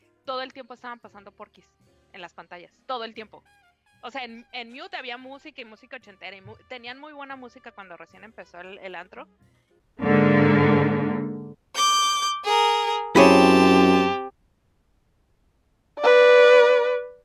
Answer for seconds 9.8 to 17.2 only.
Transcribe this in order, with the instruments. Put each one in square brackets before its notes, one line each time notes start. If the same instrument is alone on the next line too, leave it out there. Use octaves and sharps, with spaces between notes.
[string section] G#2 D3 A#3
[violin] D6 G6
G#4 A#4
[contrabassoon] F#2 [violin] C4 A5 [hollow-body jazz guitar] E4 G#4 C#5 [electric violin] G4
[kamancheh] B4 D5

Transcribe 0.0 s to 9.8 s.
todo el tiempo estaban pasando Porky's en las pantallas todo el tiempo o sea en, en mute había música y música ochentera y mu- tenían muy buena música cuando recién empezó el, el antro